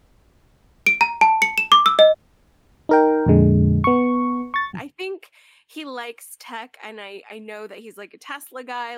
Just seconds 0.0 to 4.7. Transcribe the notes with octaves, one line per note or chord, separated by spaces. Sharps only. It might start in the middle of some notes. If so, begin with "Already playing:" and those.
D7
A#5
A5
C#7
E7
D6
E6
D#5
D#4 A#4 G5
F2 A#2 D3 G#3
B3 C#6
C#6 A6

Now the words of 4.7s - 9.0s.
Mhm. I think he likes tech, and I I know that he's like a Tesla guy.